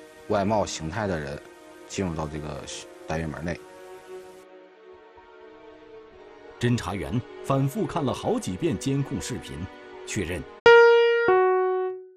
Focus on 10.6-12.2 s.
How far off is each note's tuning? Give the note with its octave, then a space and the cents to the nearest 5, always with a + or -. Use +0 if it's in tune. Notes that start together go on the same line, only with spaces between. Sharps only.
A#4 +5
F#4 +5